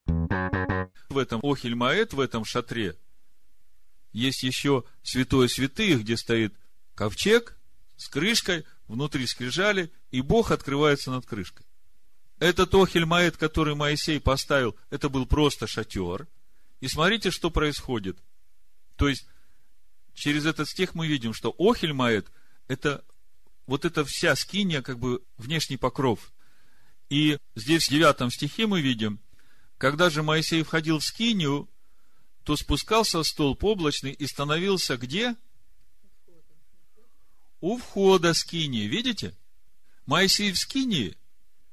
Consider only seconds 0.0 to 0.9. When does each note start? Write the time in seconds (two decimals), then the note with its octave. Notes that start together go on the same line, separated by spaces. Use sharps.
0.08 E2
0.31 F#2
0.53 F#2
0.69 F#2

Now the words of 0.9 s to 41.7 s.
в этом Охельмаэт, в этом шатре, есть еще святое святых, где стоит ковчег с крышкой, внутри скрижали, и Бог открывается над крышкой. Этот Охельмаэт, который Моисей поставил, это был просто шатер. И смотрите, что происходит. То есть, через этот стих мы видим, что Охельмаэт– это вот эта вся скиния, как бы внешний покров. И здесь в девятом стихе мы видим, когда же Моисей входил в скинию, то спускался столб облачный и становился где? У входа скинии. Видите? Моисей в скинии,